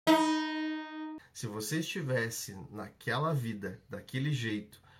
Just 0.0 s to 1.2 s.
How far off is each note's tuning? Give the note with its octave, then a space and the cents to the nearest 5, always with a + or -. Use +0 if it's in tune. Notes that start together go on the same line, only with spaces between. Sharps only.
D#4 -5